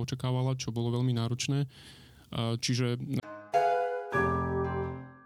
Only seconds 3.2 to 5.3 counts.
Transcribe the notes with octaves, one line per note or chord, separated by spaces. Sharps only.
G#2
G#4 B4 F5 F#5
F1 G4 D6 G#6
C4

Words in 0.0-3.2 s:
očakávala, čo bolo veľmi náročné. Čiže